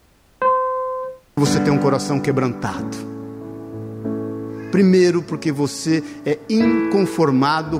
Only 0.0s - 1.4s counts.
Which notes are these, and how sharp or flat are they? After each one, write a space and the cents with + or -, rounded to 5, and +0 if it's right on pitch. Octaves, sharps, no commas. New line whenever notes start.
C5 -25